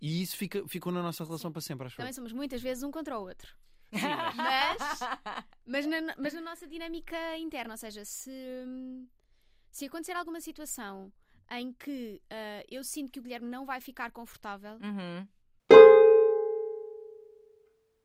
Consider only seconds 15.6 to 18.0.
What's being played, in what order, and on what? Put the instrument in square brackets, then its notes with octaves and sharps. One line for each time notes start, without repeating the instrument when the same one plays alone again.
[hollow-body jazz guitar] G#4 C5 [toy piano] A4 C6